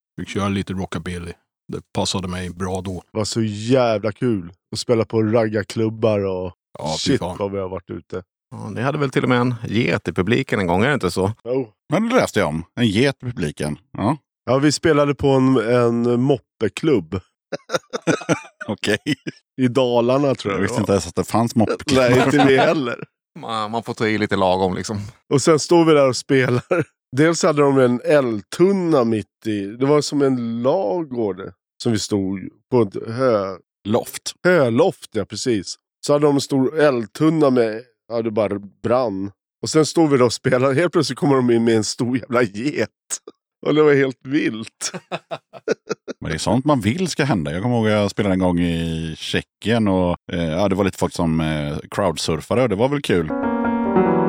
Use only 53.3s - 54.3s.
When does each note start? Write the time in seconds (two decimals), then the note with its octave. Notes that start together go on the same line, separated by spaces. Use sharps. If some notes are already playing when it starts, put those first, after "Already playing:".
Already playing: B3 C#4
53.43 A#3
53.65 A#3
53.85 G3
53.96 F#3
54.05 E3